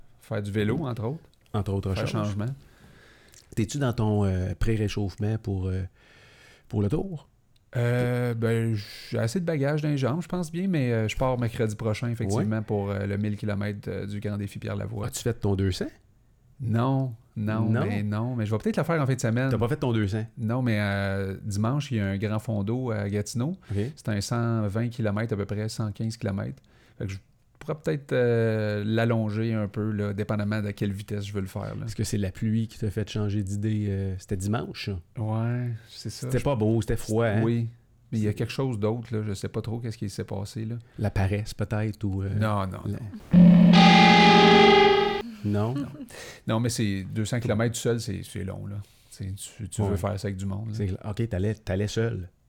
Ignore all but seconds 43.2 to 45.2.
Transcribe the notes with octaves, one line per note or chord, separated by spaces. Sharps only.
F3 G#3 A3
G4 G#4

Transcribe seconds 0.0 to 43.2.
faire du vélo, entre autres. Entre autres Faire choses. changement. T'es-tu dans ton euh, pré-réchauffement pour, euh, pour le tour? Euh, ben, j'ai assez de bagages dans les jambes, je pense bien, mais euh, je pars mercredi prochain, effectivement, pour le 1000 km du Grand Défi Pierre-Lavoie. As-tu fait ton 200? Non, non, Non? mais non. Mais je vais peut-être la faire en fin de semaine. T'as pas fait ton 200? Non, mais euh, dimanche, il y a un grand fond d'eau à Gatineau. C'est un 120 km, à peu près 115 km. Fait que je pourrais peut-être euh, l'allonger un peu, là, dépendamment de quelle vitesse je veux le faire. Est-ce que c'est la pluie qui t'a fait changer d'idée? euh, c'était dimanche, ça? Ouais, c'est ça. C'était pas beau, c'était froid, hein? Oui. Mais il y a quelque chose d'autre, là. Je sais pas trop qu'est-ce qui s'est passé, là. La paresse, peut-être, ou... euh, non, non, la-